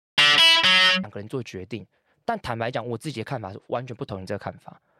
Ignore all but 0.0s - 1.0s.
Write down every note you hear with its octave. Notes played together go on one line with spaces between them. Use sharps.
D3
E4
F#3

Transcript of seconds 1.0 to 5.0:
两个人做决定，但坦白讲，我自己的看法是完全不同于这个看法，